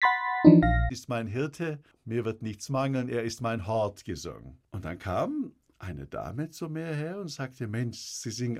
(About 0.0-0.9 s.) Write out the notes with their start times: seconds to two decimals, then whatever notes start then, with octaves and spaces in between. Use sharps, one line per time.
0.02 F#5 B5 C6 A6 B6
0.45 E3 F3 D4 D#4
0.62 A#1 F5 A#6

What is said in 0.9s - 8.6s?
ist mein Hirte, mir wird nichts mangeln, er ist mein Hort gesungen. Und dann kam eine Dame zu mir her und sagte, Mensch, Sie singen